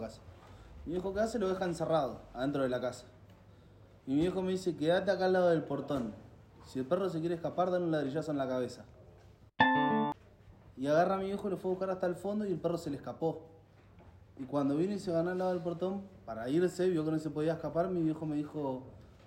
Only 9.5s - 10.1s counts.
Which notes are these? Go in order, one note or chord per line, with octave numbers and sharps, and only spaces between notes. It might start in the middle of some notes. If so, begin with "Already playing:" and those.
C4 A5
D3
A3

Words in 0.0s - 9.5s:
casa. Mi viejo, ¿qué hace? Lo deja encerrado, adentro de la casa. Y mi viejo me dice, quédate acá al lado del portón. Si el perro se quiere escapar, dale un ladrillazo en la cabeza.